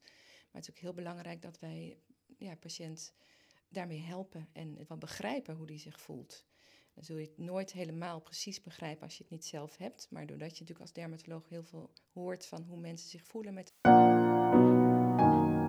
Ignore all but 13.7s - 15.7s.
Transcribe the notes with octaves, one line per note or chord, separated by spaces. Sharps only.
A#2 F3 A#3 D4 F#5
B2 F#3 B3 D#4
F#2 D#3 A#3 D#4 G#5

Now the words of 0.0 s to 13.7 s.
Maar het is ook heel belangrijk dat wij ja, patiënt daarmee helpen en wel begrijpen hoe die zich voelt. Dan zul je het nooit helemaal precies begrijpen als je het niet zelf hebt. Maar doordat je natuurlijk als dermatoloog heel veel hoort van hoe mensen zich voelen met